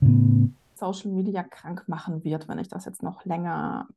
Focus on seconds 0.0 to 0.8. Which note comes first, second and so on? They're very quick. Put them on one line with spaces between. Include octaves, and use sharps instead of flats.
C#3 A2 B3